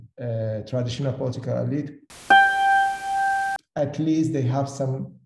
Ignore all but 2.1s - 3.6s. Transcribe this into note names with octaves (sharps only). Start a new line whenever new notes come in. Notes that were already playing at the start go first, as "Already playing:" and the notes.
G5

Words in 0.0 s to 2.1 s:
uh, traditional political elite,